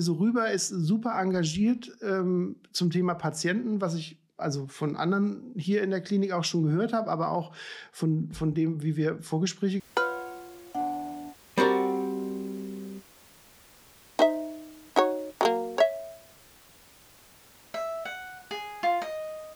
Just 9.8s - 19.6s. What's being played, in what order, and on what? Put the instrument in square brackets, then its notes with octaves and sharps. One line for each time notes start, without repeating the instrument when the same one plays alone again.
[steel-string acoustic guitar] F4 C#5 F#5 [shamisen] B4 [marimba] F6
[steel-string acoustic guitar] E2 D4 [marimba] F#5
[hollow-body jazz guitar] G3 C4 F#4 A#4 D5
[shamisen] D#4 C5 E5
D#4 F#4 C#5
F#3 A3 A#3
C#5 E5
[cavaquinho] E5
F#5
G#4
F4
D#5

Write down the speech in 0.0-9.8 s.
so rüber, ist super engagiert ähm, zum Thema Patienten, was ich also von anderen hier in der Klinik auch schon gehört habe, aber auch von, von dem, wie wir Vorgespräche